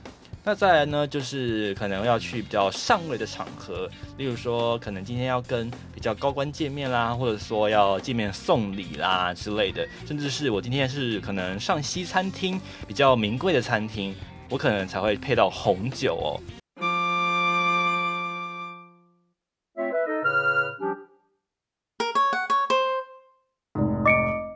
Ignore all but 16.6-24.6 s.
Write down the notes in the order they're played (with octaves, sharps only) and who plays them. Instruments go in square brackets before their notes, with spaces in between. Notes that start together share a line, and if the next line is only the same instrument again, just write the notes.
[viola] F3 D6
[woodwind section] A3 C4 F4 C#5 E5
B4 E5
D#4 A4 D#5
A2 C#3 B4 F6
F3 G3 C#4 D4 G4
[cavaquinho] A#4
C#5
F#5
C#5
C5
[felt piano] F1 G#2
[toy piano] D#5 [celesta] D6 C#7 D7